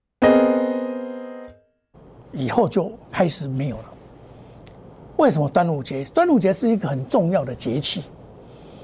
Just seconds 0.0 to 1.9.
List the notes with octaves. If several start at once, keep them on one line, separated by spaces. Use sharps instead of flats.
B3 C4 G#4 A#4 D#5